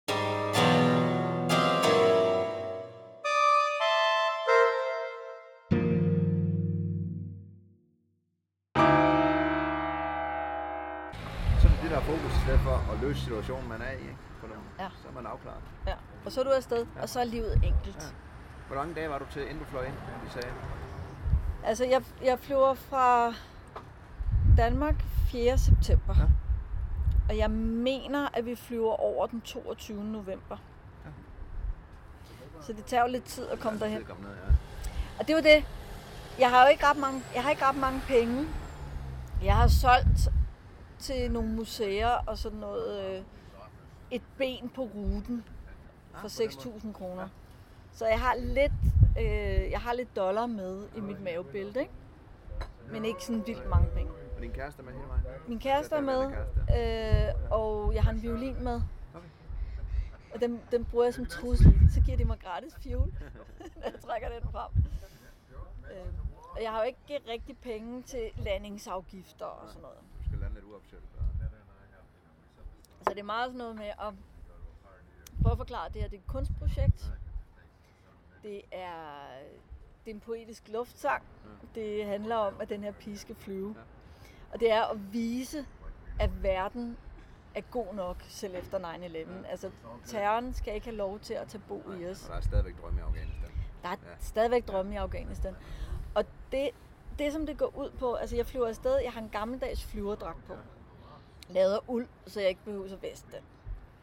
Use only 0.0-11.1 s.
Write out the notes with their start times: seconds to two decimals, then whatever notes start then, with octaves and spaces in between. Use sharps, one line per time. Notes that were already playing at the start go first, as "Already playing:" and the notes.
0.08 G#2 G3 G#3
0.53 E2 B2 F#3 F4 A5 B5
1.49 F#3 G#3 C4 G4 G#4 F5
1.82 G2 A#2 F#3 E4 C#5 B5
3.25 D5 D6 D#6
3.80 E5 A5 C6
4.47 A#4 C5 E5
5.71 G2 D#3 F3 A#3
8.75 D2 D#4 E4 D6